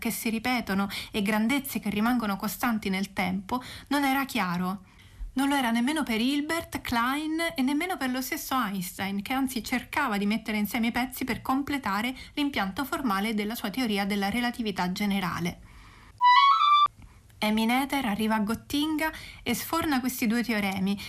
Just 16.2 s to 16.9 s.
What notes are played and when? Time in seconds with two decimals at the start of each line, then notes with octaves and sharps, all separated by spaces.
16.21 B5
16.36 C#6
16.51 E6
16.60 D6
16.70 D6